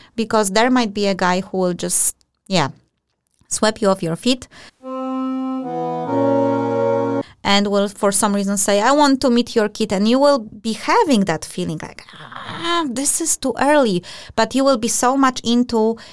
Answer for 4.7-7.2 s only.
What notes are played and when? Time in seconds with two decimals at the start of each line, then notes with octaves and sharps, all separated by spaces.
4.83 C4
5.62 E3 B3
6.06 A#2 C#4 A#4